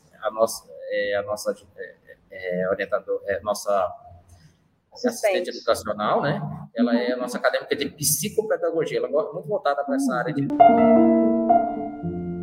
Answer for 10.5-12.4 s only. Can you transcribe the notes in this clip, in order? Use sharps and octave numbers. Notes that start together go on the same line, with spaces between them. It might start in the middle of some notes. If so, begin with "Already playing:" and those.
Already playing: D4
F5
A#3
E5
E4 E5
A3
D4 F5
A3
F2